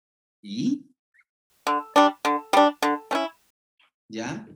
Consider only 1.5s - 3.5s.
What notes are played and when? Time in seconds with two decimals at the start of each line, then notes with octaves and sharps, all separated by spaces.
1.67 D3
1.96 G3 D4
2.25 D3
2.53 G3 D4
2.82 D3
3.11 A3 C#4 E4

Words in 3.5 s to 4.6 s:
¿Ya?